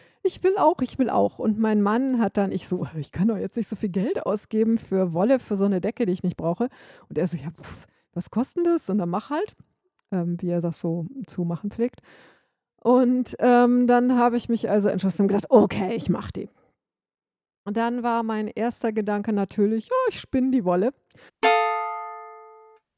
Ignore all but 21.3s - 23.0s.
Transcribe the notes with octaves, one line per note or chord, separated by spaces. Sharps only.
A4 F5 D#6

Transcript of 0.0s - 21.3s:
ich will auch, ich will auch. Und mein Mann hat dann, ich so, ich kann doch jetzt nicht so viel Geld ausgeben für Wolle, für so eine Decke, die ich nicht brauche. Und er so, ja, pff, was kostet das? Und dann mach halt, ähm, wie er das so zu machen pflegt. Und ähm, dann habe ich mich also entschlossen und gedacht, okay, ich mache die. Und dann war mein erster Gedanke natürlich, ja, ich spinne die Wolle.